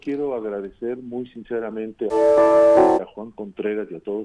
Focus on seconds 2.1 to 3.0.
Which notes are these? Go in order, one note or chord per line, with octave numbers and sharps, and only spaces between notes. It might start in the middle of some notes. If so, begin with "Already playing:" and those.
Already playing: E4 A4 D5
E4 A4 D5
F#3 C4 E4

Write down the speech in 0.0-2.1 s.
quiero agradecer muy sinceramente